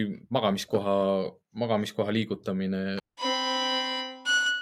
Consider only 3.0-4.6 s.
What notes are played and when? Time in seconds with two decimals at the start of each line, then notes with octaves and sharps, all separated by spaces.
3.19 C4 B5
4.26 F#6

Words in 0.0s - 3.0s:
magamiskoha, magamiskoha liigutamine